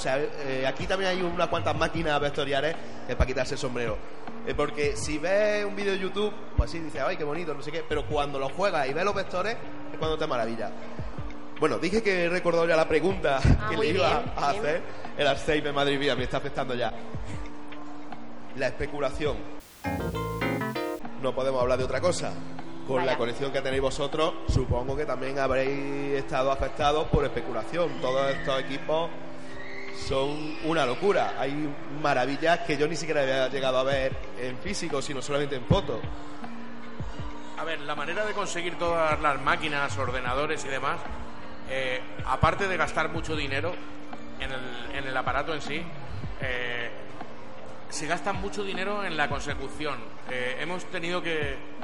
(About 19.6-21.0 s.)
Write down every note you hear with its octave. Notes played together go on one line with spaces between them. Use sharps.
E2 G2 C#4 G#5
A1 D#2 F3 A#4
A1 A#4 C6
A#2 E3 C4 C#4 G#4 C7
C3 A3 B5
D#4 F4 A#4 C5 D#5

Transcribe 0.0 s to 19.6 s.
O sea, eh, aquí también hay unas cuantas máquinas vectoriales es para quitarse el sombrero. Eh, porque si ves un vídeo de YouTube, pues sí, dices, ay, qué bonito, no sé qué, pero cuando lo juegas y ves los vectores, es cuando te maravilla. Bueno, dije que he recordado ya la pregunta Ah, que le iba bien, a bien. hacer. El Alzheimer, madre mía, me está afectando ya. La especulación,